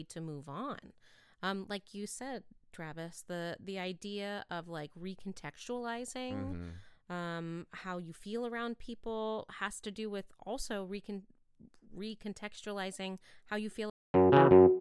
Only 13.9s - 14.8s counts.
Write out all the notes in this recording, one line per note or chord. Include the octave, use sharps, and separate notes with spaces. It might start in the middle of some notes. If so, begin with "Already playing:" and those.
F#2 F#4
C#3 E3
F#2 F#4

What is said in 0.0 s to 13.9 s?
to move on. Um, like you said, Travis, the the idea of like recontextualizing. Mm-hmm um, how you feel around people has to do with also recon- recontextualizing how you feel